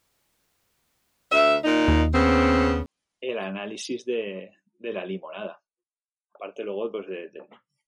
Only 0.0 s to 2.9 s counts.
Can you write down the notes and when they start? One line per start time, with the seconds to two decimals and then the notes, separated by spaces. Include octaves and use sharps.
1.31 D2 E5
1.65 A#2 D#4
1.88 D#2
2.14 C#3 B3 C4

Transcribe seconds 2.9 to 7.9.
el análisis de, de la limonada aparte luego pues de,